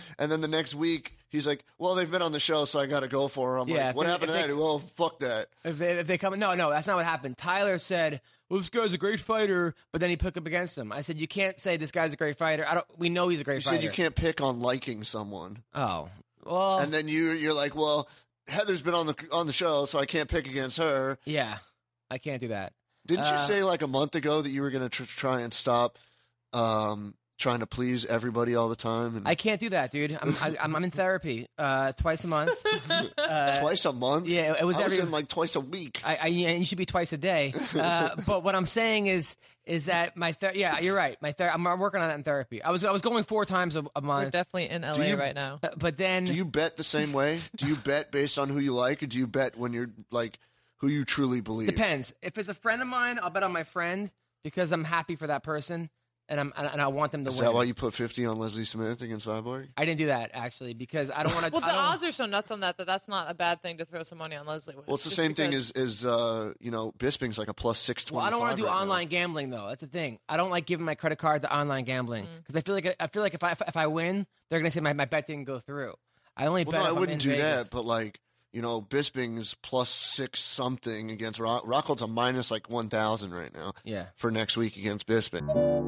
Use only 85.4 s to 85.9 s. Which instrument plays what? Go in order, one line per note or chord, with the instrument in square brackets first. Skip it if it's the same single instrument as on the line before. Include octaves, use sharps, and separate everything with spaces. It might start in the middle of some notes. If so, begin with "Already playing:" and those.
Already playing: [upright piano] D2
[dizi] D#5
[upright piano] D3 F3 B3 [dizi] D5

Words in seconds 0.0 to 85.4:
And then the next week he's like, "Well, they've been on the show, so I got to go for them." I'm Yeah, like, "What they- happened to if that?" well, fuck that. If they, if they come, no, no, that's not what happened. Tyler said, "Well, this guy's a great fighter," but then he put up against him. I said, "You can't say this guy's a great fighter. I don't. We know he's a great You fighter." said you can't pick on liking someone, Oh, well, and then you you're like, "Well, Heather's been on the on the show, so I can't pick against her." yeah, I can't do that. Didn't you Uh, say like a month ago that you were going to tr- try and stop um, trying to please everybody all the time? And I can't do that, dude. I'm I, I'm, I'm in therapy uh, twice a month. twice a month. yeah, it was I was every- in like twice a week. I, I and you should be twice a day. Uh, but what I'm saying is is that my ther- yeah, you're right. My ther- I'm, I'm working on that in therapy. I was I was going four times a, a We're month, definitely in LA you- right now. Uh, but then Do you bet the same way? Do you bet based on who you like, or do you bet when you're like who you truly believe? Depends. If it's a friend of mine, I'll bet on my friend because I'm happy for that person and I'm and I want them to Is win. that why you put fifty on Leslie Smith against Cyborg? I didn't do that actually because I don't want to. Well, the odds are so nuts on that that that's not a bad thing to throw some money on Leslie with. Well, it's the Just same thing as as uh, you know Bisping's like a plus six twenty. Well, I don't want to do right now. online gambling though. That's the thing. I don't like giving my credit card to online gambling Mm. because I feel like I feel like if I if I win, they're gonna say my, my bet didn't go through. I only Well, bet. no, I if I'm wouldn't in do Vegas. that, but like you know, Bisping's plus six something against Rock. Rockhold's a minus like one thousand right now. Yeah. for next week against Bisping.